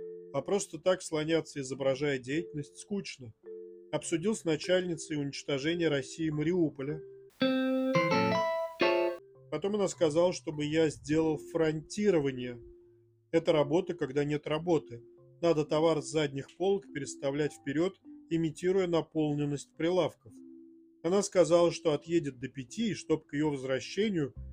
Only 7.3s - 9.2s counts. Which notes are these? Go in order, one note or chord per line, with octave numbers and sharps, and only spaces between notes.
C4
E3 C5
F#2 A#2 C#4 A4
E5 B5
F4 G#4 C5 C#5 E5 A5